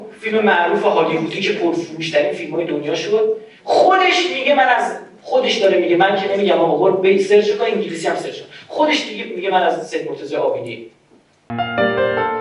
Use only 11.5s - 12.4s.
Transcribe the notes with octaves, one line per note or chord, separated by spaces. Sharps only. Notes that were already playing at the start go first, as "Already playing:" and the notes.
Already playing: A#2
F5
G3 A#3 D5
C5
A4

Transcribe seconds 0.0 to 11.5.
فیلم معروف هالیوودی که پرفروشترین فیلم های دنیا شد. خودش میگه من از خودش داره میگه. من که نمیگم آقا برو به سرچ کن انگلیسی هم سرچ کن. خودش دیگه میگه من از سید مرتضی آبینی